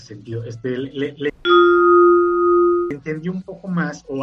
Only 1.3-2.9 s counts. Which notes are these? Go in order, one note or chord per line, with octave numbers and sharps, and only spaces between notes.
F4 D#6